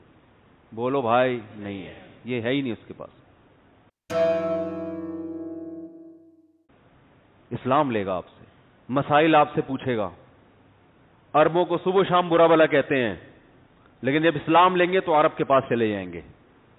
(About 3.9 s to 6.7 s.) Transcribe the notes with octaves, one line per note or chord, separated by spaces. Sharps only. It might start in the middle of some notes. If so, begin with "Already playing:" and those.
F#2 D#3 E3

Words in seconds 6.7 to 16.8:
اسلام لے گا آپ سے۔ مسائل آپ سے پوچھے گا۔ اربوں کو صبح شام برا بلا کہتے ہیں۔ لیکن جب اسلام لیں گے تو عرب کے پاس چلے جائیں گے۔